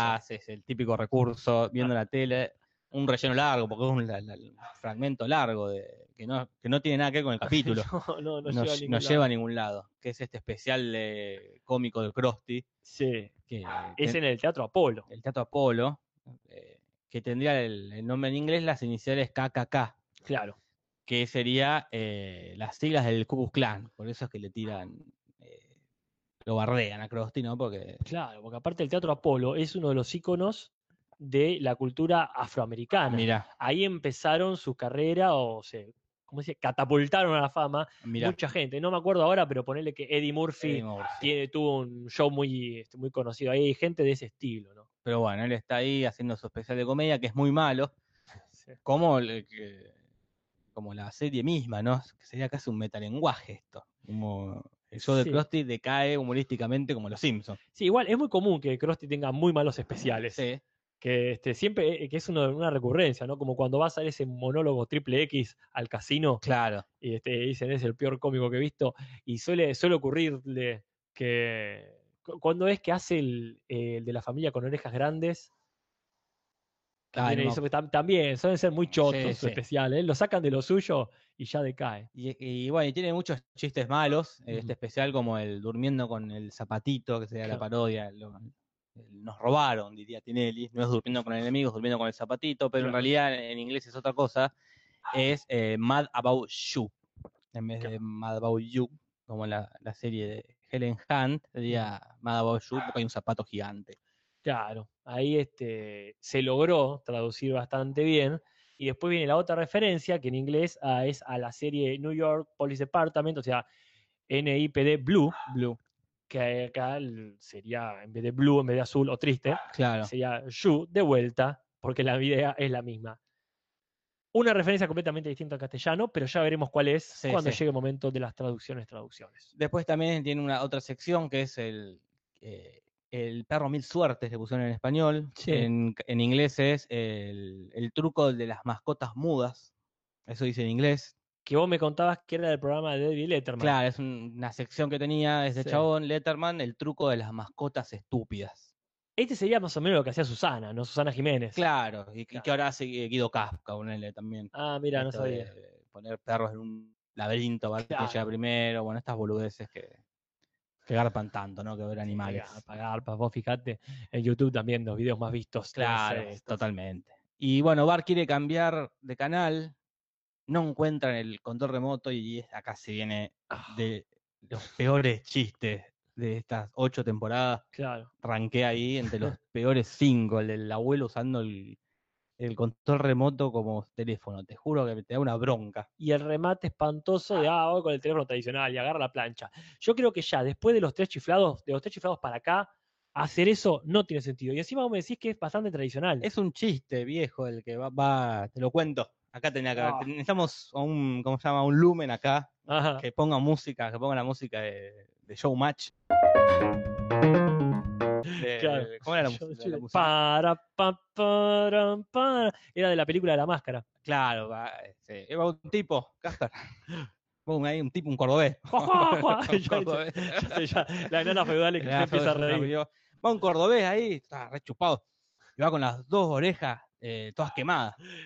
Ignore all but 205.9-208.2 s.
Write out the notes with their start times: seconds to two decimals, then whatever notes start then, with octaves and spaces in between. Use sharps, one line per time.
206.10 F5
206.23 D#5
206.35 G#2 C#5
206.48 F2
206.60 G#2 C#5
206.73 G#2
206.85 G#2
206.98 G#2
207.10 A#2
207.22 D#3
207.34 F3
207.47 D#3
207.60 C#3
207.72 G#2
207.85 G#2
208.00 A#2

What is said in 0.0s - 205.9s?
Ah, sí, sí, el típico recurso, viendo la tele. un relleno largo, porque es un la- la- fragmento largo de, que, no, que no tiene nada que ver con el capítulo. No, no, no, no, lleva a no ningún lleva lado. a ningún lado. Que es este especial de cómico de Krusty. Sí, Que, es en el Teatro Apolo. el Teatro Apolo, eh, que tendría el, el nombre en inglés, las iniciales KKK, Claro. Que sería eh, las siglas del Ku Klan. Por eso es que le tiran, eh, lo bardean a Krusty, ¿no? Porque Claro, porque aparte el Teatro Apolo es uno de los íconos de la cultura afroamericana. Mira, Ahí empezaron su carrera o se, ¿cómo se dice? catapultaron a la fama mira. mucha gente. No me acuerdo ahora, pero ponerle que Eddie Murphy Eddie Murphy. tiene, tuvo un show muy, este, muy conocido. Ahí hay gente de ese estilo, ¿no? Pero bueno, él está ahí haciendo su especial de comedia, que es muy malo, como, el que- como la serie misma, ¿no? Que sería casi un metalenguaje esto. Como el show de Sí. Krusty decae humorísticamente como los Simpsons. Sí, igual es muy común que Krusty tenga muy malos especiales. Sí, Que este, siempre eh, que es uno- una recurrencia, ¿no? Como cuando vas a ese monólogo triple X al casino claro. y este, dicen es el peor cómico que he visto. Y suele, suele ocurrirle que cu- cuando es que hace el, el de la familia con orejas grandes. Ah, También, no. hizo- tam- también suelen ser muy chotos Sí, su sí. especial, ¿eh? Lo sacan de lo suyo y ya decae. Y, y bueno, y tiene muchos chistes malos, este especial como el durmiendo con el zapatito, que sería la parodia. lo- nos robaron, diría Tinelli. No es durmiendo con el enemigo, es durmiendo con el zapatito, pero en realidad en, en inglés es otra cosa. Es eh, Mad About You, en vez de. Mad About You, como la, la serie de Helen Hunt, sería Mad About You porque hay un zapato gigante. Claro, ahí este, se logró traducir bastante bien. Y después viene la otra referencia, que en inglés ah, es a la serie New York Police Department, o sea, NIPD Blue, Blue. que acá sería en vez de blue, en vez de azul o triste, Claro. sería you de vuelta, porque la idea es la misma. Una referencia completamente distinta al castellano, pero ya veremos cuál es Sí, cuando sí. llegue el momento de las traducciones, traducciones. Después también tiene una otra sección que es el, eh, el perro mil suertes, le pusieron en español. Sí. En, en inglés es el, el truco de las mascotas mudas. Eso dice en inglés. Que vos me contabas que era del programa de David Letterman. Claro, es un- una sección que tenía ese Sí. chabón, Letterman, el truco de las mascotas estúpidas. Este sería más o menos lo que hacía Susana, ¿no? Susana Jiménez. Claro, y, que ahora hace Guido Kafka, ponele también. Ah, mira, no sabía. de poner perros en un laberinto, ver Claro. que llega primero, bueno, estas boludeces que, que garpan tanto, ¿no? Que ver animales. Pa- vos fijate en YouTube también los videos más vistos. Claro, estos. totalmente. Y bueno, Bar quiere cambiar de canal, no encuentran el control remoto y acá se viene Ah, de los peores chistes de estas ocho temporadas. claro. Ranqué ahí entre los peores cinco, el del abuelo usando el, el control remoto como teléfono. Te juro que te da una bronca. Y el remate espantoso de, ah, voy con el teléfono tradicional y agarra la plancha. Yo creo que ya, después de los tres chiflados, de los tres chiflados para acá, hacer eso no tiene sentido. Y encima vos me decís que es bastante tradicional. Es un chiste viejo el que va, va- te lo cuento. Acá tenía que Ah. necesitamos un, ¿cómo se llama? Un lumen acá Ajá. que ponga música, que ponga la música de, de Showmatch.